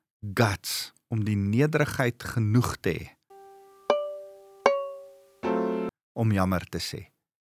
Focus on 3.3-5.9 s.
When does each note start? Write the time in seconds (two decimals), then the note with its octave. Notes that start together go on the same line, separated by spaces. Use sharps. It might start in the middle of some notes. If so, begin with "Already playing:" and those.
Already playing: G4
3.90 D5
4.66 C#5
5.43 F#3 A3 C4 F4 A4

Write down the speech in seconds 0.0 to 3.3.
guts om die nederigheid genoeg te hê